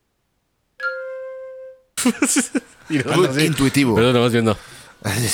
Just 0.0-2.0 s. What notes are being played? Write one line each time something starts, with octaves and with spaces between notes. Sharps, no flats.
C5 F6 G#6